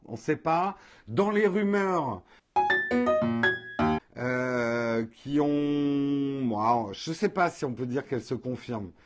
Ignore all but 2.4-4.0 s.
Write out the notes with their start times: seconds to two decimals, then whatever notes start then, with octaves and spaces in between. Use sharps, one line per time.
2.56 G#5
2.70 A6
2.91 B3
3.06 D#5
3.21 A#2
3.43 G#6
3.79 D#2